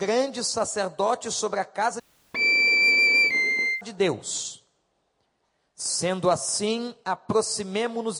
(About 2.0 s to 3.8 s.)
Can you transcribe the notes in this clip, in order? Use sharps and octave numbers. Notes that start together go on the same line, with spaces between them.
D7
C7